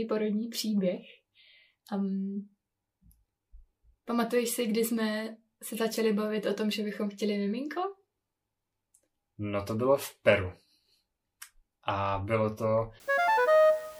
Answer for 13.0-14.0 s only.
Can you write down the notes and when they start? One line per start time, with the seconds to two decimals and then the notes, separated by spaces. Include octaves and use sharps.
13.08 C#5
13.18 F5
13.28 A5
13.38 B4
13.47 D#5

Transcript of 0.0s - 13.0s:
porodní příběh. Um, pamatuješ si, kdy jsme se začali bavit o tom, že bychom chtěli miminko? No to bylo v Peru. A bylo to,